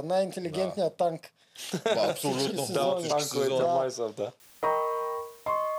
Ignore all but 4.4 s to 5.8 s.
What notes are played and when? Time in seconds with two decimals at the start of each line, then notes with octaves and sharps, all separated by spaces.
4.63 A#4 D#5 G5 A#5 B5 C#6
5.46 D#5 C6 C#6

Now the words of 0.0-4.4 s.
Най-интелигентният танк. Абсолютно. Да, от танковете май са, да.